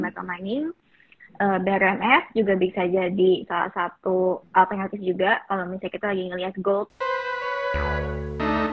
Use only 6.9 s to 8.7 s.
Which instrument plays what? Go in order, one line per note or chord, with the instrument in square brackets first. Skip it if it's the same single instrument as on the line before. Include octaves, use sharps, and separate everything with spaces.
[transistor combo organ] B4 [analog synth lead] C5
[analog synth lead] C#5
[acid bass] D2
[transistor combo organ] A3 D#4 [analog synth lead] D4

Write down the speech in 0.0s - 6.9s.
metal mining. Uh, BRMS juga bisa jadi salah satu alternatif juga kalau misalnya kita lagi ngelihat gold